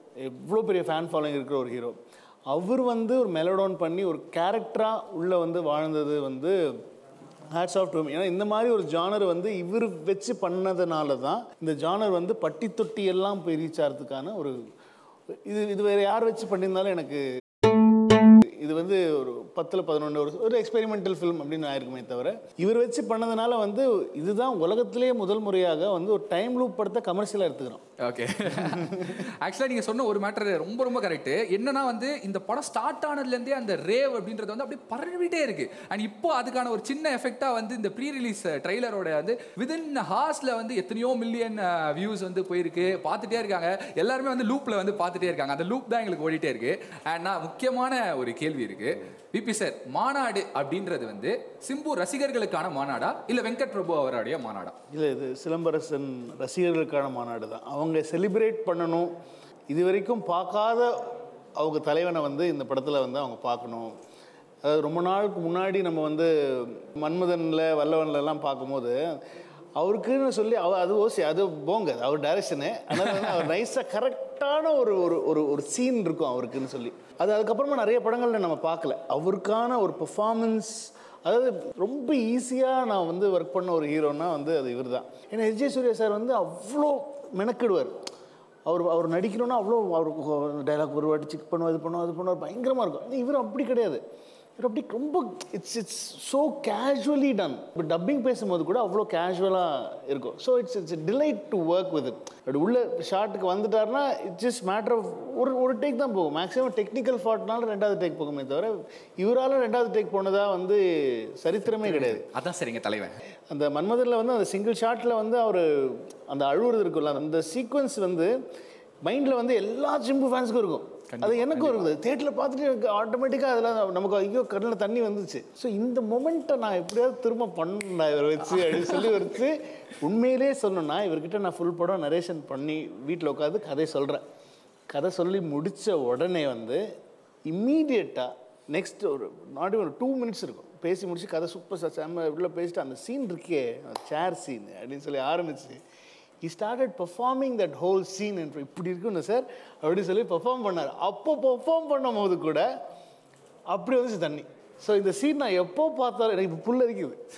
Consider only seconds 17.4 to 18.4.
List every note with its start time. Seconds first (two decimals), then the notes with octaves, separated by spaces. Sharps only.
17.64 A3
18.10 A3